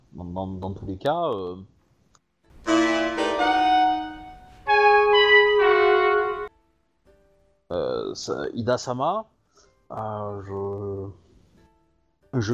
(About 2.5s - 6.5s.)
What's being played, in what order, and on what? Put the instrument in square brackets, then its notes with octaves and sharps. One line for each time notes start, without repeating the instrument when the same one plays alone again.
[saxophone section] A#2 E4
A3 D#4 G4 A#4 B4 D5
D#4 F#5
[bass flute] G#4 [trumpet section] C#5 G#5
[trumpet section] B5
F4 F#4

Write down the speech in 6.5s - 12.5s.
Euh, Ida Sama, euh, je...